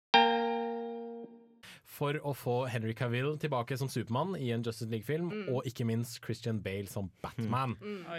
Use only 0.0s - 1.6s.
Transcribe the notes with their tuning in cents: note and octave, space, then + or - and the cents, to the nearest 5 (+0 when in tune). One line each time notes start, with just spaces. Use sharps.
A#3 +0 G5 +25 A#5 -25